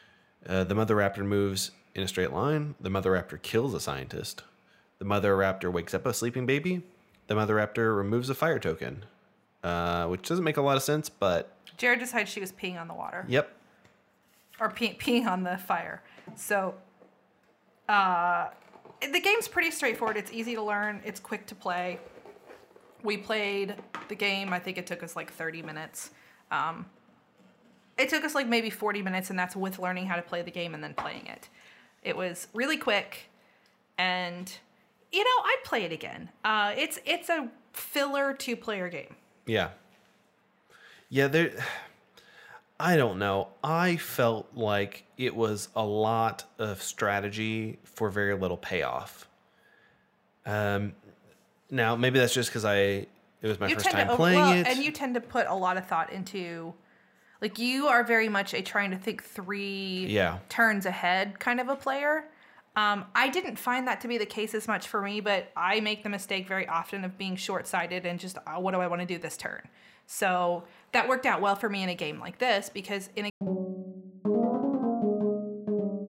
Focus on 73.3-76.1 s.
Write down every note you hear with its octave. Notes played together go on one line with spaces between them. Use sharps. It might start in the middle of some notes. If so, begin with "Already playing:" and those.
G3
F#3
G#3
A#3
B3
C4
C#4
C4
A#3
G#3
G#3
G#3
G3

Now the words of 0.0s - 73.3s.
Uh, the mother raptor moves in a straight line. The mother raptor kills a scientist. The mother raptor wakes up a sleeping baby. The mother raptor removes a fire token, uh, which doesn't make a lot of sense, but Jared decides she was peeing on the water yep. or pee- peeing on the fire. So, uh, the game's pretty straightforward. It's easy to learn. It's quick to play. We played the game. I think it took us like 30 minutes. Um, it took us like maybe 40 minutes, and that's with learning how to play the game and then playing it. It was really quick, and you know I'd play it again. Uh, it's it's a filler two player game. Yeah. Yeah, there I don't know. I felt like it was a lot of strategy for very little payoff. Um now maybe that's just cuz I it was my you first time to playing well, it. and you tend to put a lot of thought into like you are very much a trying to think three Yeah. turns ahead kind of a player um, i didn't find that to be the case as much for me but i make the mistake very often of being short-sighted and just uh, what do i want to do this turn so that worked out well for me in a game like this because in a